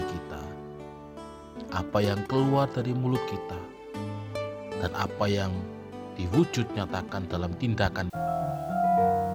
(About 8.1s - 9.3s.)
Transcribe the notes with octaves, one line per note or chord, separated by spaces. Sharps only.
E1 F5
E5
D2
E5
F#3 F5
B4
F#2 A#4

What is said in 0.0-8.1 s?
kita apa yang keluar dari mulut kita dan apa yang diwujud nyatakan dalam tindakan